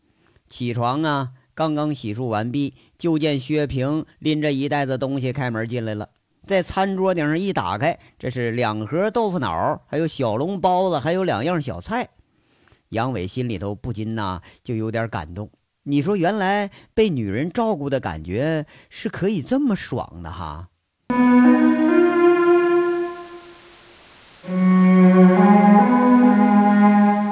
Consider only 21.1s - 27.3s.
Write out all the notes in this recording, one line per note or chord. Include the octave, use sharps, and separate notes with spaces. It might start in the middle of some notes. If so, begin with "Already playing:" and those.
Already playing: B3
D#4
F4
F#3
G#3
B3
G#3
G#3